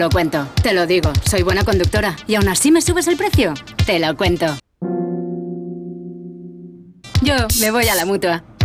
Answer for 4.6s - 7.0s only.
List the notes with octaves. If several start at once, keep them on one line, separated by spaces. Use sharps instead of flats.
F3 F#3 B3 C#4 F4 F#4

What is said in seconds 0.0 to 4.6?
lo cuento? Te lo digo, soy buena conductora. ¿Y aún así me subes el precio? Te lo cuento.